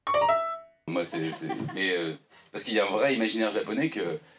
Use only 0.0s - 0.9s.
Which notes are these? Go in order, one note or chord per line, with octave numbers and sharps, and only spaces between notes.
C#6
D5
A#5
E5